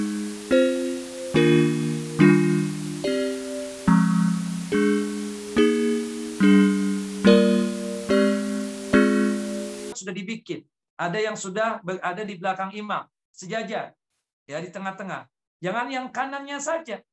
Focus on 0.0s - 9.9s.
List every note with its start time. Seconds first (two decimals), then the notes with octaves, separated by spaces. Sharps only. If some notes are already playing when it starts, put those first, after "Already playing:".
Already playing: G#3 D#4 G#4
0.51 C4 F4 C5
1.34 D#3 A#3 D4 F4 A#4
2.19 D#3 G3 D4 F4
3.04 C4 G4 D5
3.88 F3 G#3 C4
4.72 G#3 D4 G#4
5.57 A#3 D#4 G#4
6.40 G3 D4 G#4
7.25 G3 A#3 F4 A#4 D5
8.09 G#3 C4 G4 D5
8.93 G#3 C4 F4 G#4 D5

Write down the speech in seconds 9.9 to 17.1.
sudah dibikin, ada yang sudah berada di belakang imam, sejajar ya di tengah-tengah. Jangan yang kanannya saja,